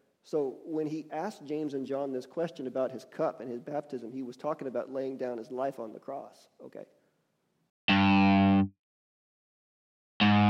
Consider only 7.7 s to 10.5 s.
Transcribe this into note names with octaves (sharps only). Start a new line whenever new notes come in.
G2
G#2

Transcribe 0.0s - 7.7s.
So when he asked James and John this question about his cup and his baptism, he was talking about laying down his life on the cross. Okay.